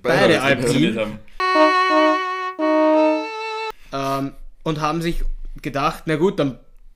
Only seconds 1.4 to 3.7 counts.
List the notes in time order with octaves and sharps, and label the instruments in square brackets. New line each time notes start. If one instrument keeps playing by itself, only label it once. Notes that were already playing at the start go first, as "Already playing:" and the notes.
Already playing: [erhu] F#4
[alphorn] D#4
D#4
[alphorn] D#4 [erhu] F#4
[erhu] A4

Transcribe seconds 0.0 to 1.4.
Beide, Beide Alpin. Haben.